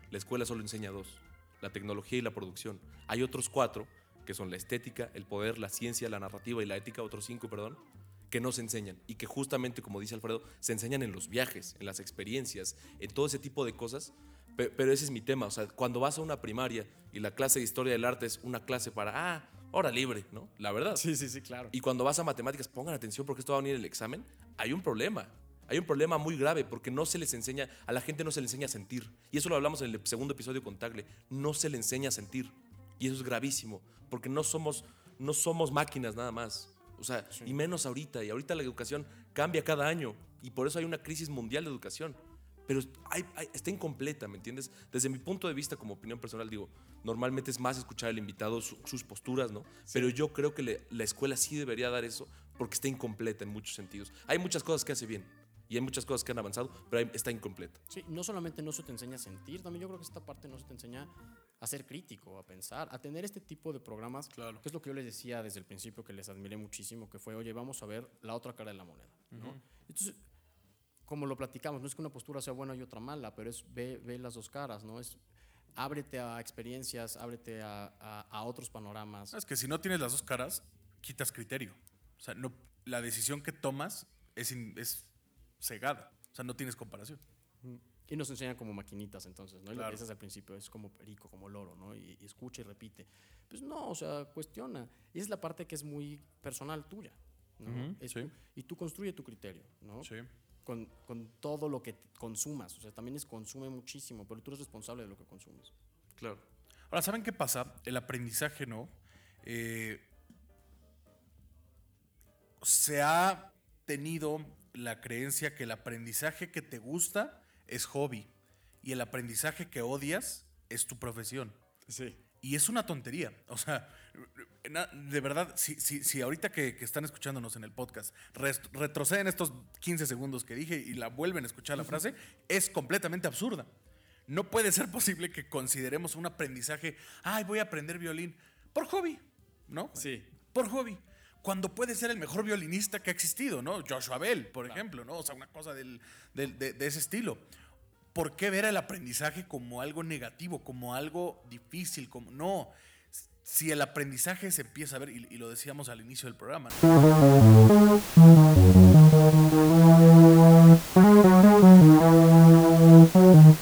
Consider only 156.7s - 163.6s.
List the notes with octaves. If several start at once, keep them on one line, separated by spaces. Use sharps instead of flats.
E3
C#3
D#3
C#3
A2
G#3
E3
D#3
F#2
F#2
D#3
D#3
D#3
D#3
E3
F#3
G#3
F#3
G#3
F#3
D#3
E3
F#3
D#3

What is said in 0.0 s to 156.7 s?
la escuela solo enseña dos, la tecnología y la producción. Hay otros cuatro, que son la estética, el poder, la ciencia, la narrativa y la ética, otros cinco, perdón, que no se enseñan y que justamente, como dice Alfredo, se enseñan en los viajes, en las experiencias, en todo ese tipo de cosas. Pe- Pero ese es mi tema, o sea, cuando vas a una primaria y la clase de historia del arte es una clase para, ah, hora libre, ¿no? La verdad. Sí, sí, sí, claro. Y cuando vas a matemáticas, pongan atención porque esto va a venir el examen, hay un problema. Hay un problema muy grave porque no se les enseña, a la gente no se le enseña a sentir. Y eso lo hablamos en el segundo episodio con Tagle. No se le enseña a sentir. Y eso es gravísimo porque no somos, no somos máquinas nada más. O sea, y menos ahorita. Y ahorita la educación cambia cada año. Y por eso hay una crisis mundial de educación. Pero hay- hay- está incompleta, ¿me entiendes? Desde mi punto de vista, como opinión personal, digo, normalmente es más escuchar al invitado, su- sus posturas, ¿no? Pero yo creo que le- la escuela sí debería dar eso porque está incompleta en muchos sentidos. Hay muchas cosas que hace bien y hay muchas cosas que han avanzado, pero hay- está incompleta. Sí, no solamente no se te enseña a sentir, también yo creo que esta parte no se te enseña a ser crítico, a pensar, a tener este tipo de programas, Claro. que es lo que yo les decía desde el principio que les admiré muchísimo, que fue, oye, vamos a ver la otra cara de la moneda, ¿no? Entonces, como lo platicamos, no es que una postura sea buena y otra mala, pero es ve, ve las dos caras, ¿no? Es ábrete a experiencias, ábrete a, a- a otros panoramas. Es que si no tienes las dos caras, quitas criterio. O sea, no, la decisión que tomas es, in- es cegada. O sea, no tienes comparación. Y nos enseñan como maquinitas entonces, ¿no? Y lo Claro. que dices al principio es como perico, como loro, ¿no? Y, y escucha y repite. Pues no, o sea, cuestiona. Y esa es la parte que es muy personal tuya, ¿no? Es- sí. Y tú construye tu criterio, ¿no? Sí. Con, con todo lo que consumas. O sea, también es consume muchísimo, pero tú eres responsable de lo que consumes. Claro. Ahora, ¿saben qué pasa? El aprendizaje, ¿no? Eh, se ha tenido la creencia que el aprendizaje que te gusta es hobby y el aprendizaje que odias es tu profesión. Sí. Y es una tontería. O sea, de verdad, si, si, si ahorita que, que están escuchándonos en el podcast retroceden estos 15 segundos que dije y la vuelven a escuchar la frase, es completamente absurda. No puede ser posible que consideremos un aprendizaje, ay, voy a aprender violín por hobby, ¿no? Sí. Por hobby. Cuando puede ser el mejor violinista que ha existido, ¿no? Joshua Bell, por ejemplo, ¿no? O sea, una cosa del- del- de, de ese estilo. ¿Por qué ver el aprendizaje como algo negativo, como algo difícil? Como, no, si el aprendizaje se empieza a ver, y, y lo decíamos al inicio del programa,